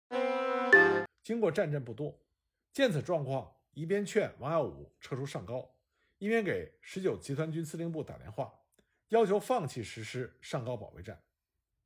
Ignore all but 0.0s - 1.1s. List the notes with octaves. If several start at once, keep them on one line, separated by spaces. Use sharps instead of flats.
B3 C4
G#2 F3 G4 A6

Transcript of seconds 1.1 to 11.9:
经过战阵不多，见此状况，一边劝王耀武撤出上高，一边给十九集团军司令部打电话，要求放弃实施上高保卫战。